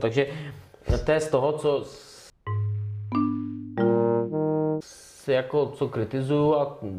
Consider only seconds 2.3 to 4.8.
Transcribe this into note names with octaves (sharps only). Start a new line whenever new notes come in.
G#2
B3 D4
A#2 G3 F4
D#3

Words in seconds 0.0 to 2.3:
takže to je z toho, co